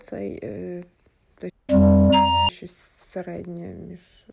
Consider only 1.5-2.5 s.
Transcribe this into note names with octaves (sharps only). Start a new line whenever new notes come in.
F2 G3
A#5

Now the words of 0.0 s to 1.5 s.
цей е, те